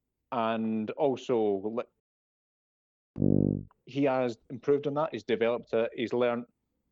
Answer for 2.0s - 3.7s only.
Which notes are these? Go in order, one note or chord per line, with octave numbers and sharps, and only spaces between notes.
G1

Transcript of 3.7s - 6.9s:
he has improved on that. He's developed it. He's learned